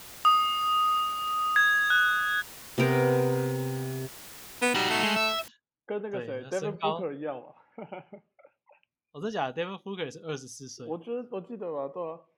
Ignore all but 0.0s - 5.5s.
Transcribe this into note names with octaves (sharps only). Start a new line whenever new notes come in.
D#6
G#6
F#6
C3 B3 A#4 C5
B3
G3 D#4 F#4
A3
G#3
E5